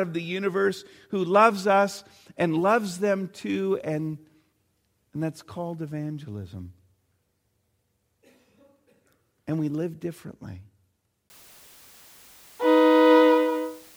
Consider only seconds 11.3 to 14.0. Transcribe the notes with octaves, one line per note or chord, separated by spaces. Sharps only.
D#4 B4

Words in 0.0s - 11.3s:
of the universe who loves us and loves them too, and, and that's called evangelism. And we live differently.